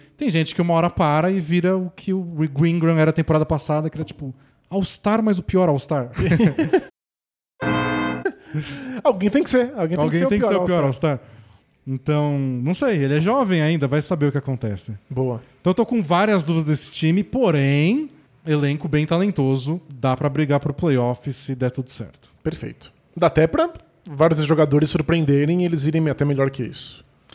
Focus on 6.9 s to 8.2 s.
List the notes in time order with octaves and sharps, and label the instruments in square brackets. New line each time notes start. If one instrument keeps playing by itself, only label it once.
[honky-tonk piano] B1 G#2 [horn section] B2 G#4 C5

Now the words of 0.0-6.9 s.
Tem gente que uma hora para e vira o que o Ingram era a temporada passada, que era tipo All-Star, mas o pior All-Star.